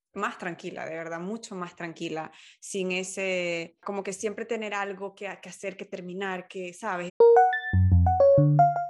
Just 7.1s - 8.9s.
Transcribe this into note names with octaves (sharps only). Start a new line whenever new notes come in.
A#4
F#5
A6
F#2
F2
F#5
C#5
D3
F5
F5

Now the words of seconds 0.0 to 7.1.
más tranquila, de verdad, mucho más tranquila, sin ese, como que siempre tener algo que, que hacer, que terminar, que, ¿sabes?